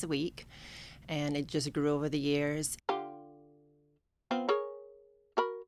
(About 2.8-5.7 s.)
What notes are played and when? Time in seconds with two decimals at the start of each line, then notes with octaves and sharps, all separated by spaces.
2.89 D3 F4 G4
4.31 B3 C4 F4
4.49 G#4 A#4 C#5
5.37 F#4 A#4 B5